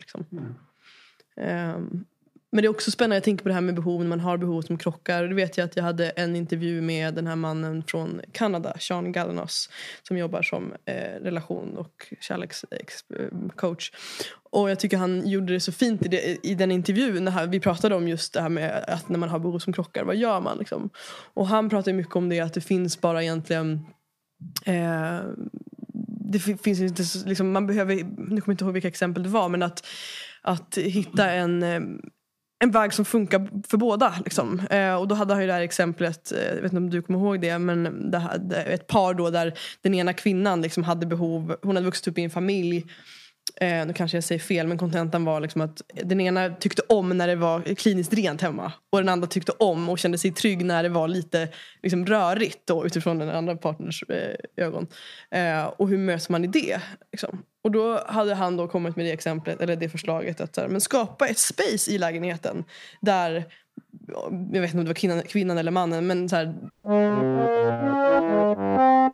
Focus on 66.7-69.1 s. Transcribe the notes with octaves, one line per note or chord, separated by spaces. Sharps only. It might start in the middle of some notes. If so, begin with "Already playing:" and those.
G#3
C3
A#3
A#2
C#4
E3
G#3
G2
C4